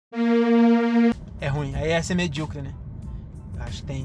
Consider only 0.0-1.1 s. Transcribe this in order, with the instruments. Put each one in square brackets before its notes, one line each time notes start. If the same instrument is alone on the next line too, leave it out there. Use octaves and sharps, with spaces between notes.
[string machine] A#3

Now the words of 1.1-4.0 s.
é ruim. Aí é ser medíocre, né? Acho que tem,